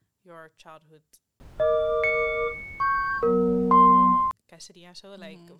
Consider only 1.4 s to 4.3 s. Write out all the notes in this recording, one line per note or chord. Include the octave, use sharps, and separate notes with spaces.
A#4 D#5 D6
C#7
C#6 G6
F#3 B3 A#4
C6